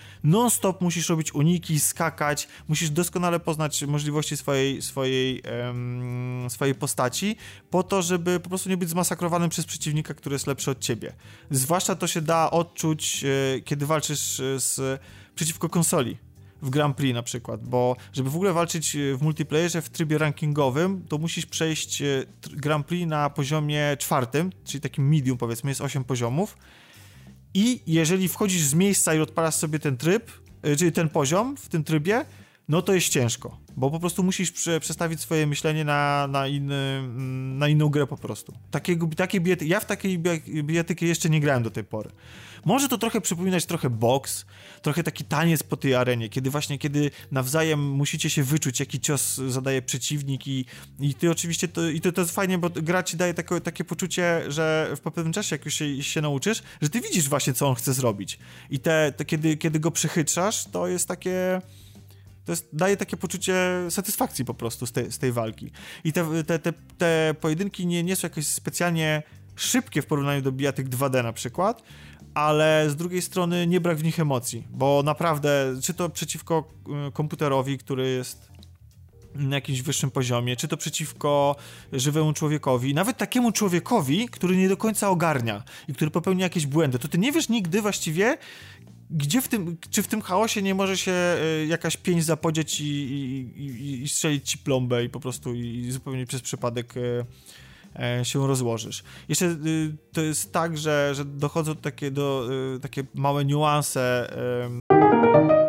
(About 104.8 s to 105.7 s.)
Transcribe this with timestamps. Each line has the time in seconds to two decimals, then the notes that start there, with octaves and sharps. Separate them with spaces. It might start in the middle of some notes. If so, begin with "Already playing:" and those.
104.90 D#3 G4
105.01 G#4
105.12 A#3 A#4
105.23 A#4
105.34 D#3 D5
105.49 D#5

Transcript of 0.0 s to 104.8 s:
non-stop musisz robić uniki, skakać, musisz doskonale poznać możliwości swojej, swojej, swojej postaci, po to, żeby po prostu nie być zmasakrowanym przez przeciwnika, który jest lepszy od ciebie. Zwłaszcza to się da odczuć, e, kiedy walczysz e, z, przeciwko konsoli w Grand Prix na przykład, bo żeby w ogóle walczyć e, w multiplayerze w trybie rankingowym, to musisz przejść Grand Prix na poziomie czwartym, czyli takim medium powiedzmy, jest 8 poziomów i jeżeli wchodzisz z miejsca i odpalasz sobie ten tryb, y, czyli ten poziom w tym trybie, no to jest ciężko, bo po prostu musisz prze, przestawić swoje myślenie na, na, inny, mm, na inną grę po prostu. Takiego, takiej bijatyki, ja w takiej bijatyki jeszcze nie grałem do tej pory. Może to trochę przypominać trochę boks, trochę taki taniec po tej arenie, kiedy właśnie, kiedy nawzajem musicie się wyczuć, jaki cios zadaje przeciwnik i, i ty oczywiście, to, i to, to jest fajnie, bo gra ci daje takie, takie poczucie, że w pewnym czasie, jak już się, się nauczysz, że ty widzisz właśnie, co on chce zrobić. I te, kiedy, kiedy go przechytrzasz, to jest takie to jest, daje takie poczucie satysfakcji po prostu z, te, z tej walki. I te, te, te, te pojedynki nie, nie są jakoś specjalnie szybkie w porównaniu do bijatyk 2D na przykład, ale z drugiej strony nie brak w nich emocji, bo naprawdę, czy to przeciwko y, komputerowi, który jest na jakimś wyższym poziomie, czy to przeciwko żywemu człowiekowi, nawet takiemu człowiekowi, który nie do końca ogarnia i który popełnia jakieś błędy, to ty nie wiesz nigdy właściwie, gdzie w tym, czy w tym chaosie nie może się y, jakaś pięć zapodzieć i, i, i, strzelić ci plombę i po prostu i zupełnie przez przypadek y, E, się rozłożysz. Jeszcze y, to jest tak, że, że dochodzą takie, do, y, takie małe niuanse